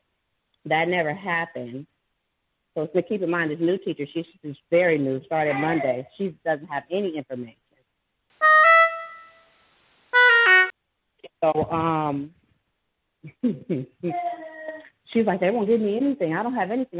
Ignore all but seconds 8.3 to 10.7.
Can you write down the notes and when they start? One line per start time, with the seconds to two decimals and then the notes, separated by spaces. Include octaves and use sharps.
8.42 D#5
8.64 E5
10.14 B4
10.29 A#4
10.46 F#4